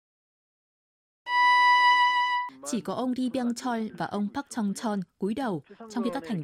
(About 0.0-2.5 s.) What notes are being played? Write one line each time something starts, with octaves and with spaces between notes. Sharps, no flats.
B5